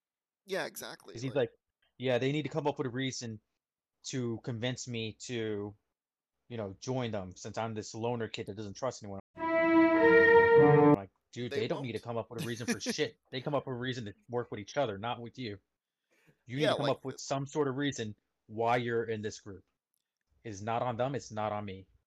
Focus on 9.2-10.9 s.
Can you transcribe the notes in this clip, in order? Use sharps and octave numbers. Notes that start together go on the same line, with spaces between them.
E4
A#4
D3